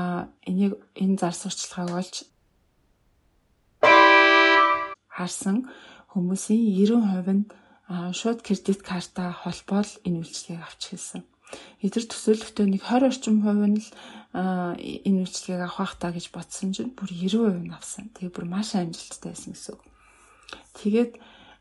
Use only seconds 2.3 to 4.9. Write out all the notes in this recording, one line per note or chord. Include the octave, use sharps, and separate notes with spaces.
E4 G4 D5 B5 C6 D6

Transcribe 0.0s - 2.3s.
энийг энэ зар сурчлагыг олж